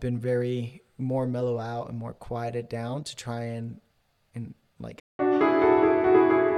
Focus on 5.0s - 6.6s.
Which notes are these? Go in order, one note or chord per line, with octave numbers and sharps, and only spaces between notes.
D4 F#4
E4 G#4
F#4 A4
E4 G#4
F#4
E4 G#4
E4 G#4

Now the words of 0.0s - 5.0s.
been very more mellow out and more quieted down to try and and like